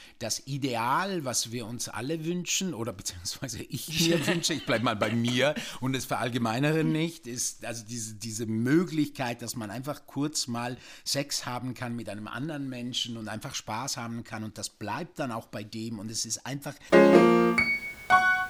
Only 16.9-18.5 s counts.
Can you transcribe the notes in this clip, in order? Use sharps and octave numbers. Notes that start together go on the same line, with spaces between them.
F3 G#3 C#4
F3 A#3
C#7
F#5 C#6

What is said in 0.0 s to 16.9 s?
das Ideal, was wir uns alle wünschen, oder beziehungsweise ich mir wünsche, ich bleibe mal bei mir und es verallgemeinere nicht, ist also diese, diese Möglichkeit, dass man einfach kurz mal Sex haben kann mit einem anderen Menschen, Menschen und einfach Spaß haben kann und das bleibt dann auch bei dem und es ist einfach